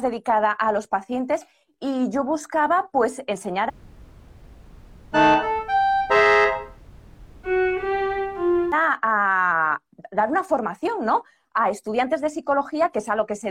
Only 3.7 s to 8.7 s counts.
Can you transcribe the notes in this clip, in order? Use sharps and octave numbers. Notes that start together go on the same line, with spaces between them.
D#3 A3 D#4 A5 F#6
A4
G5
G#4 C5 E5 A#5
F#4
G4
F4